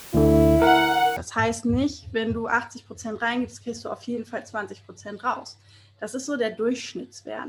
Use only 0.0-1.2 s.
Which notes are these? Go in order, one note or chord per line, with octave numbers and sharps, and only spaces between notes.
D2 D3 E4
A#4 F#5